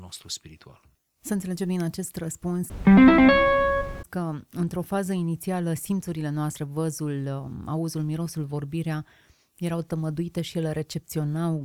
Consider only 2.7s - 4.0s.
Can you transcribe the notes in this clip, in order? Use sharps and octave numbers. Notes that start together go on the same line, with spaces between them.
G3
C4
E4
C4
C#5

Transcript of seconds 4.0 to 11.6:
că într-o fază inițială simțurile noastre, văzul, auzul, mirosul, vorbirea, erau tămăduite și ele recepționau